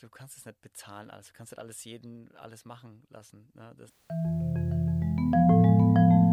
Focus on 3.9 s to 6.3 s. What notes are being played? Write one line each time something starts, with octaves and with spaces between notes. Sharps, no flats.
E3
F2
C3
F2
E3
F2
G#3
B3
F3
A2
G#3
B3
F3
A3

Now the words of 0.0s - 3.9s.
du kannst es nicht bezahlen, alles, du kannst nicht alles jeden alles machen lassen. Ne? Das,